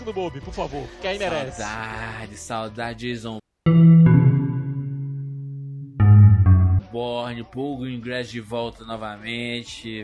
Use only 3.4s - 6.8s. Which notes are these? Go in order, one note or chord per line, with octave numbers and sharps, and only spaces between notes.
E3
B2
C#3
G#2
F#2
F#2